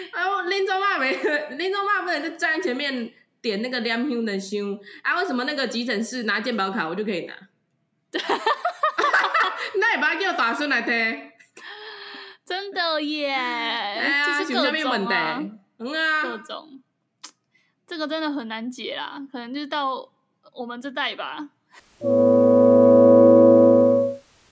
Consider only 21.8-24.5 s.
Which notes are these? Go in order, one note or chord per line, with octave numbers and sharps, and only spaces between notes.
A2 B3 E4 C#5